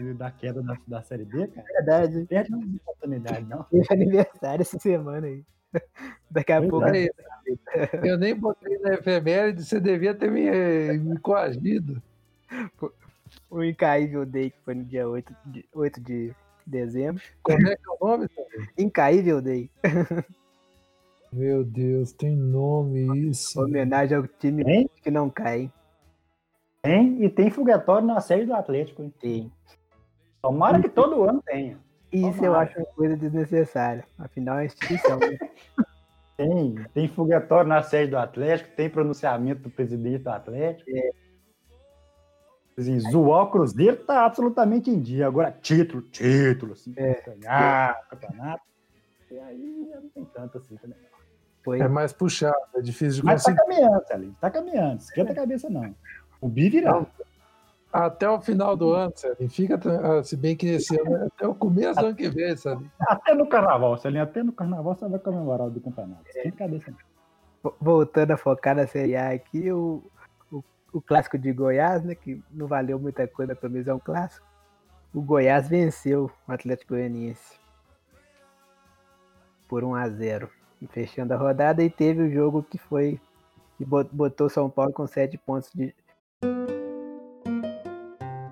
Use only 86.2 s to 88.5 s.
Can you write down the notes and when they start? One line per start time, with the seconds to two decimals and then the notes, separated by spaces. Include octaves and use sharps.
86.43 B3
86.68 D4
87.45 A#3
87.63 D#5
87.85 F4
88.21 C3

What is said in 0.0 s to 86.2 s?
da queda da, da Série B, cara. Verdade. Não perde uma oportunidade, não. Teve aniversário essa semana aí. Daqui a Pois pouco. é. Eu nem botei na efeméride, você devia ter me, me coagido. O Incaível Day, que foi no dia 8 de, 8 de dezembro. Como é que é o nome? Incaível Day. Meu Deus, tem nome isso. Homenagem ao time Hein? que não cai. Tem, e tem foguetório na série do Atlético, hein? Tem. Tomara que todo ano tenha. E Isso eu Tomara. acho uma coisa desnecessária. Afinal, é instituição. né? Tem, tem foguetório na sede do Atlético, tem pronunciamento do presidente do Atlético. Assim, zoar o Cruzeiro tá absolutamente em dia. Agora, título, título, assim, É. ganhar, campeonato. E aí não tem tanto assim também. Foi. É mais puxado, é difícil de Mas tá conseguir. caminhando, Celinho, tá caminhando. Esquenta a cabeça, não. O Bi virá. Até o final do ano, Celinho. Fica, ah, se bem que esse ano é até o começo do ano que vem, Celinho. Até no carnaval, Celinho, até no carnaval você vai comemorar o do campeonato. Esquenta a cabeça, não. Vo- Voltando a focar na Série A aqui, o, o, o clássico de Goiás, né? Que não valeu muita coisa, pelo menos é um clássico. O Goiás venceu o Atlético Goianiense por 1 a 0 fechando a rodada e teve o jogo que foi que bo- botou São Paulo com sete pontos de,